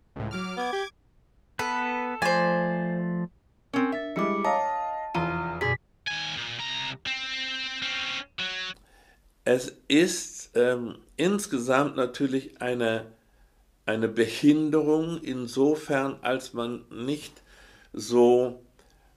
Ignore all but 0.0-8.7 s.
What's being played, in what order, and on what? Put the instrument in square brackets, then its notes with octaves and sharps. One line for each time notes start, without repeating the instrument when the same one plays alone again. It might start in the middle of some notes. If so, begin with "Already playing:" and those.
[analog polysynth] C#2 A2
F#3 D6 F6
[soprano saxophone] B3 [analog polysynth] D6 G#6
[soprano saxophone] G4
[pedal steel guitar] B3 B4 [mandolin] A4
[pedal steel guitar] F3 A3 D5 [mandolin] C5 G#5
[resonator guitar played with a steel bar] C4 C#4 [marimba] A#4
[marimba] D4 A6 [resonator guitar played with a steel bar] E5
[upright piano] G3 G#3 E4 [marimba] D#5 [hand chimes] D6 C#7
[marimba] C#5 A#5 [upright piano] D#5 F5 [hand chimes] A5
[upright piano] F1 E2 D#7 [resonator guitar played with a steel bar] F4
[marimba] F#2 B2 [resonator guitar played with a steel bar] D3 G3 G#4 [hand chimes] B6
[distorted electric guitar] D#2 G#5
A#2
C2 A#5
C4
C4 C#4
F#3